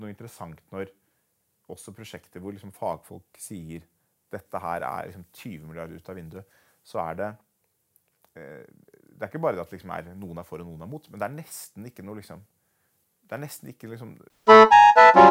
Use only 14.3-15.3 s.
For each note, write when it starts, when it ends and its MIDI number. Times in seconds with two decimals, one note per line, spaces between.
14.48 14.63 57
14.48 14.63 69
14.48 14.63 83
14.71 14.90 80
14.71 14.90 82
14.97 15.09 71
14.97 15.09 76
14.97 15.09 81
15.15 15.28 54
15.15 15.28 55
15.15 15.28 61
15.15 15.28 65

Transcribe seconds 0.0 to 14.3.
noe interessant når også prosjekter hvor liksom fagfolk sier dette her er liksom 20 milliarder ut av vinduet, så er det uh, Det er ikke bare det at liksom er, noen er for og noen er mot, men det er nesten ikke noe liksom det er nesten ikke liksom,